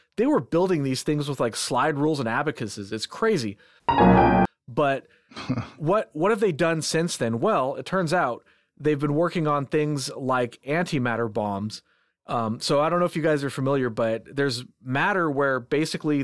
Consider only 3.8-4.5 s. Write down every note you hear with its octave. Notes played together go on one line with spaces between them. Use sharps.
A#5
B1 A#2 A#3 G#5
G5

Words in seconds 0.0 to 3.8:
They were building these things with like slide rules and abacuses. It's crazy.